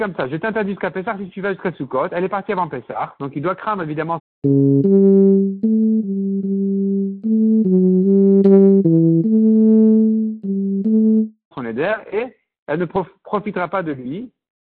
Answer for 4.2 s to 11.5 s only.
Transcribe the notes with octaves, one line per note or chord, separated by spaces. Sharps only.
C#3
G3
A3
G3
G3
A3
F#3
G3
G3
E3
A3
G3
A3